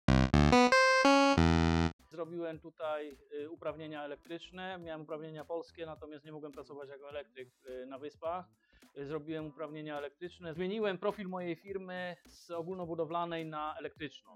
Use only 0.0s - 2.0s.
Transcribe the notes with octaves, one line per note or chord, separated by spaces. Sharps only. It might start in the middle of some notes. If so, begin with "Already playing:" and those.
C2
D2
B3
C5
C#4
E2